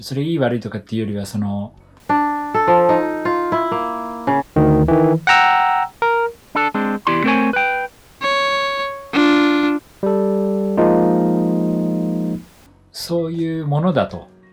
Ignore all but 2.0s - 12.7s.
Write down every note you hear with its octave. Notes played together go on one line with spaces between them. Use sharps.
D4
A4
F3
D#4
F4
E4
A#3
C#3
D2 D#3
D#3 E3
F#5 G5 A#5 E6
A#4
D4 A4
G#3 C4 D4
E2 E4 G4 D5 C6
A3 C4 A#4 C5 C#5 G#5
B4 G5
C#5
D4 F4
G3 A4
F3 G#3 A#3 D#4 F4